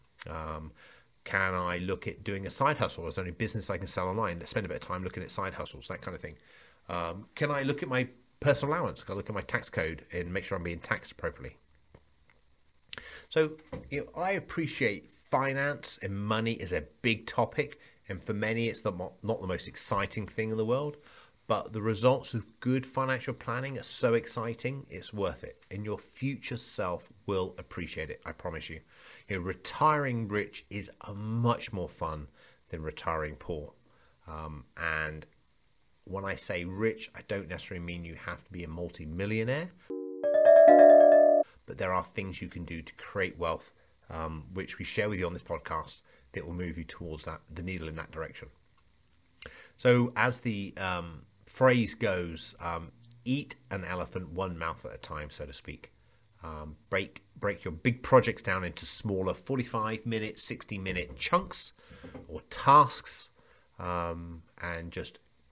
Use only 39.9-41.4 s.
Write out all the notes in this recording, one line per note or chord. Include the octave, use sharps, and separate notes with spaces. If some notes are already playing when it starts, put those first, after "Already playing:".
Already playing: D4 F#4 A#4
D5
D#5
D5 E5
D5 E5
D4 F#4 B4 D5 D#5 F5
D5 E5
D#5
D5
D#5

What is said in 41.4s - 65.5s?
but there are things you can do to create wealth um, which we share with you on this podcast that will move you towards that the needle in that direction. So, as the um, phrase goes, um, eat an elephant one mouth at a time, so to speak. Um, break break your big projects down into smaller 45 minute, 60 minute chunks or tasks, um, and just